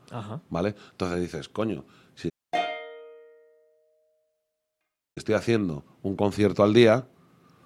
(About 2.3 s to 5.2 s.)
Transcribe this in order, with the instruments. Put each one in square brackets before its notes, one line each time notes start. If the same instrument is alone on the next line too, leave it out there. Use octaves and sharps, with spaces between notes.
[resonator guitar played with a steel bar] A#4 D#5 F5